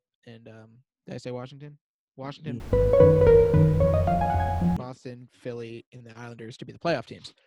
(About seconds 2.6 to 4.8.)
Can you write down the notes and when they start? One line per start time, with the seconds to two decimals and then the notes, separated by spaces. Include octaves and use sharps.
2.73 G#1 B4
2.93 C#5
3.00 F#2 D#3 B4
3.21 B4
3.27 G#1 A#4
3.54 F#2 D#3 B4
3.80 F2 C#5
3.94 D#5
4.07 F3 F5
4.21 G#5
4.30 F2 F#5
4.40 G#5
4.61 F3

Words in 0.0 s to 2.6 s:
and um, did I say Washington? Washington, Mm.